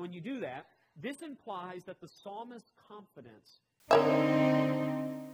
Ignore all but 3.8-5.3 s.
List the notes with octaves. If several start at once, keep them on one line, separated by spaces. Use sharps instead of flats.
D3 C4 D#4 A#4 C#5 E5